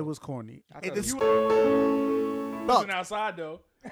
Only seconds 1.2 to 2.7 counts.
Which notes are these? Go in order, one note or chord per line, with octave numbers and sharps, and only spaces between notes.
A3 A4 C#5
A4 C#5
C#4
A3
E4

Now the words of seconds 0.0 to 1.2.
It was corny. I It, thought it it you stuck.